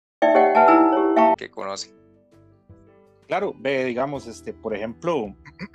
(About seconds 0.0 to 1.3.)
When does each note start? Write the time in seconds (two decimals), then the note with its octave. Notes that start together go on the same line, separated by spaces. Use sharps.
0.22 D#4 D5 E5 G5
0.35 G4 C#5 D#5 F#5 G5
0.55 B4 E5 F#5 G#5 A5
0.68 D#4 E4 G#5 A#5 E6
0.92 G4 C#5
1.16 E5 F5 G5 A5 A#5 C#6